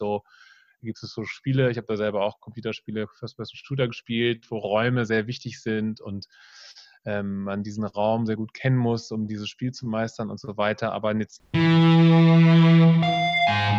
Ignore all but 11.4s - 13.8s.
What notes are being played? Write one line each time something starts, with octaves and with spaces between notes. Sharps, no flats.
E3
F5
G#2 G#5